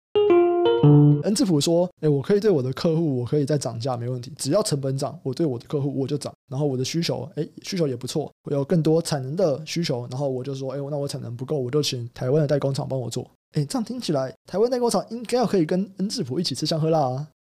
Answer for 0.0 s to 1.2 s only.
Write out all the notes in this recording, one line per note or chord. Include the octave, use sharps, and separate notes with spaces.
G#4
F4
A#4
D3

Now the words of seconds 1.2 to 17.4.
恩智浦说，哎，我可以对我的客户，我可以再涨价没问题，只要成本涨，我对我的客户我就涨。然后我的需求，哎，需求也不错，我有更多产能的需求，然后我就说，哎，那我产能不够，我就请台湾的代工厂帮我做。哎，这样听起来，台湾代工厂应该要可以跟恩智浦一起吃香喝辣啊。